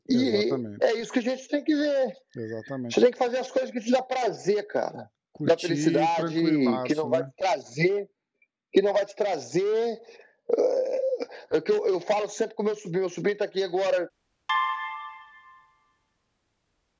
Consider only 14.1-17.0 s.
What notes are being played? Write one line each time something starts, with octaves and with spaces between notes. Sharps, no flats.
A5 C6 D6 A6 C7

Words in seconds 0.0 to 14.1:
E Exatamente. é isso que a gente tem que ver. Exatamente. Você tem que fazer as coisas que te dá prazer, cara da felicidade que não vai né? te trazer, que não vai te trazer. É, é que eu, eu falo sempre com meu sobrinho, meu sobrinho está aqui agora